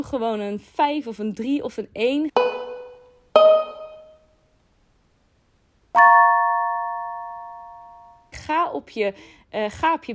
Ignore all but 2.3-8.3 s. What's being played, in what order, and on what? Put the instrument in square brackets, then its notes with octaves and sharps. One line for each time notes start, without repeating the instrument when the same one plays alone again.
[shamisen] B4
D#5
[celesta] F5 A#5 C#6 A6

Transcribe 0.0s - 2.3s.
gewoon een 5 of een 3 of een 1.